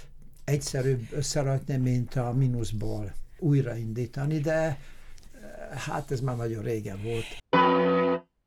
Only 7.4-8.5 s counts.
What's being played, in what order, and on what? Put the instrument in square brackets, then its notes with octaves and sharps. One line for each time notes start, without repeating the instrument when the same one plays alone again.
[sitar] F2 B4